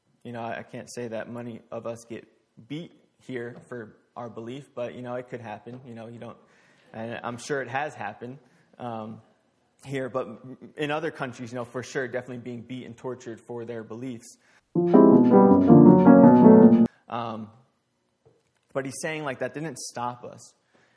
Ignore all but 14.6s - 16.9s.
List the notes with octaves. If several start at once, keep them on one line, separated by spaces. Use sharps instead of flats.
F3
G#3 C4 E4 G4
B2
G3 B3
F#2
D3 F3 A#3
F#3
A#3 C#4
B2
F#3 A3
A#2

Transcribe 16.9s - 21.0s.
Um, but he's saying like that didn't stop us.